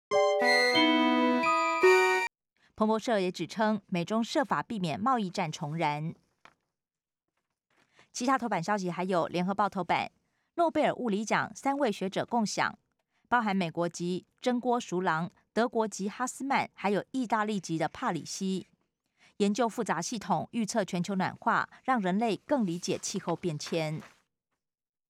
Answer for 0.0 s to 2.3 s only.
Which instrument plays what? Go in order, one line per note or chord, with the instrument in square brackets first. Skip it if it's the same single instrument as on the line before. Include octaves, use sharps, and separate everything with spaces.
[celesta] G#4 D5 G5 [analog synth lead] C6
[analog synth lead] B3 [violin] B6 C7
[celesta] D#4 C#7 G7 [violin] E4
[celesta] D#6 D#7 [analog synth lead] D7
[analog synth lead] F#4 [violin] A#5 D7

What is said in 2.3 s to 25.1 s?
彭博社也指称，美中设法避免贸易战重燃。其他头版消息还有：联合报头版，诺贝尔物理奖三位学者共享，包含美国籍真锅熟郎、德国籍哈斯曼，还有意大利籍的帕里西，研究复杂系统，预测全球暖化，让人类更理解气候变迁。